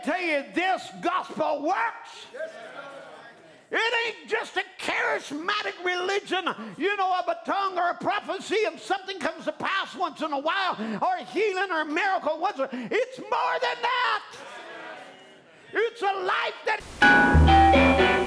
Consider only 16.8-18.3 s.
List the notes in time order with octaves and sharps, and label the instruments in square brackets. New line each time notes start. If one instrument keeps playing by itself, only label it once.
[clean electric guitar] F2 A#2 C#3 [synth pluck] G#5 F#6 G#6
[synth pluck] D#2
[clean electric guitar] E4 G5
F3 C4 C#5
G3 B3 F#4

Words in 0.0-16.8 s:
tell you, this gospel works. It ain't just a charismatic religion, you know, of a tongue or a prophecy and something comes to pass once in a while or a healing or a miracle. Once it's more than that. It's a life that